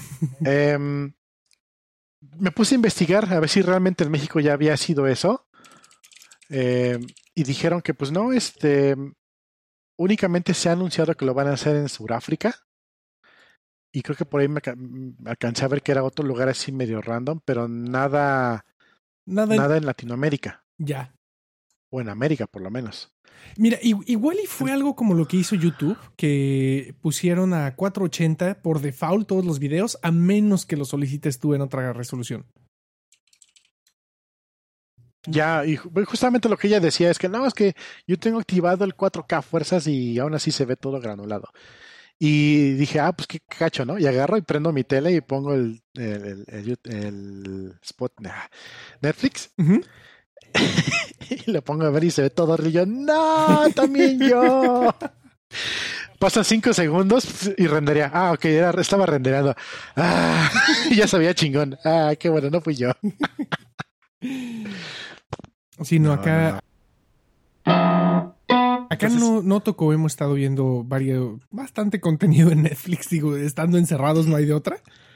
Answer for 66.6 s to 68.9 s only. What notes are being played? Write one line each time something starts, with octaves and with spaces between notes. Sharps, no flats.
F#2 F3 D#5 E5
B3 B4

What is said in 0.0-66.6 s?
Em, me puse a investigar a ver si realmente en México ya había sido eso. Em, y dijeron que pues no, este, únicamente se ha anunciado que lo van a hacer en Sudáfrica. Y creo que por ahí me, me alcancé a ver que era otro lugar así medio random, pero nada, Nada, en- nada en Latinoamérica. ya. O en América, por lo menos. Mira, igual y fue algo como lo que hizo YouTube, que pusieron a 480 por default todos los videos, a menos que lo solicites tú en otra resolución. Ya, y ju- justamente lo que ella decía es que no, es que yo tengo activado el 4K fuerzas y aún así se ve todo granulado. Y dije, ah, pues qué cacho, ¿no? Y agarro y prendo mi tele y pongo el, el, spot Netflix y lo pongo a ver y se ve todo horrible. Y yo, no, también yo. Pasan cinco segundos y rendería. Ah, ok, era, estaba rendereando. Ah, ya sabía chingón. Ah, qué bueno, no fui yo. Sí, no, No, acá, no, no.